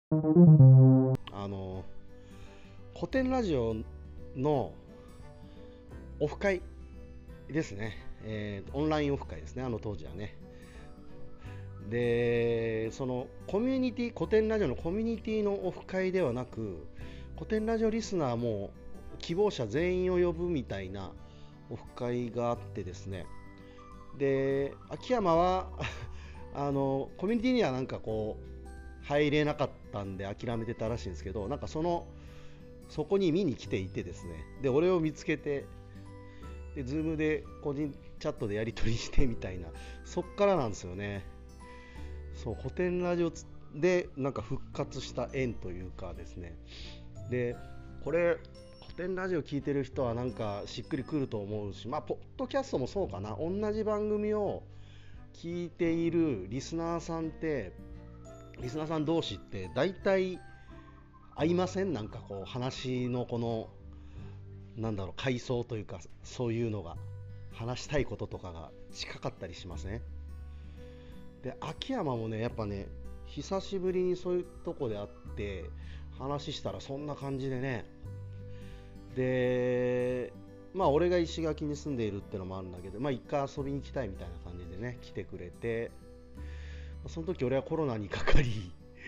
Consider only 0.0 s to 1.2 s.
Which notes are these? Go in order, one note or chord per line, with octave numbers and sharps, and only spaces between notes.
D#3
D#3
F3
D#3
C3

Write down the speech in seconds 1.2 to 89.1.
あの古典ラジオのオフ会ですね、えー、オンラインオフ会ですね、あの当時はね。で、そのコミュニティ、古典ラジオのコミュニティのオフ会ではなく、古典ラジオリスナーも希望者全員を呼ぶみたいなオフ会があってですね、で、秋山はあのコミュニティにはなんかこう、入れなかったんで諦めてたらしいんですけど、なんかその、そこに見に来ていてですね、で、俺を見つけて、で Zoom で個人チャットでやり取りしてみたいな。そっからなんですよね。そう古典ラジオでなんか復活した縁というかですね。でこれ古典ラジオ聞いてる人はなんかしっくりくると思うしまあポッドキャストもそうかな。同じ番組を聞いているリスナーさんってリスナーさん同士って大体合いません？なんかこう話のこのなんだろう階層というかそういうのが話したいこととかが近かったりしますね。で秋山もねやっぱね久しぶりにそういうとこで会って話したらそんな感じでね。でまあ俺が石垣に住んでいるってのもあるんだけどまあ一回遊びに来たいみたいな感じでね来てくれて。その時俺はコロナにかかり